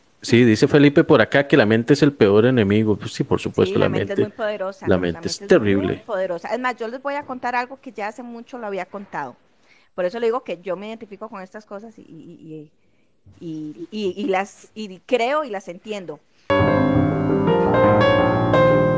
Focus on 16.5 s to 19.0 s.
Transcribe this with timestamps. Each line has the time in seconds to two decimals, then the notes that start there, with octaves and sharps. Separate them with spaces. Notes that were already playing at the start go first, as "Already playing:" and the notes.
Already playing: G2 C#5
16.59 G#1
16.68 C5
16.77 C4
16.94 G#1
17.11 G3
17.29 G3
17.47 F3 A#4
17.65 A#1
17.74 C5
17.83 G#2
18.01 G#2 C#5
18.18 A#1
18.35 A#1
18.53 D#3 C5
18.71 G3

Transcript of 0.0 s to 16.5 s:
Sí, dice Felipe por acá que la mente es el peor enemigo. Pues sí, por supuesto, la, mente, es muy poderosa. La mente, es, terrible. poderosa. Es más, yo les voy a contar algo que ya hace mucho lo había contado. Por eso le digo que yo me identifico con estas cosas y, y, las y creo y las entiendo.